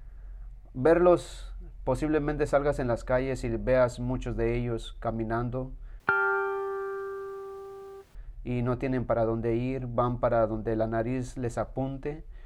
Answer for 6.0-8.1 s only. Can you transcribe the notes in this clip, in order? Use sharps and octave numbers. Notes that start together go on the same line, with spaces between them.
G4 A5 F6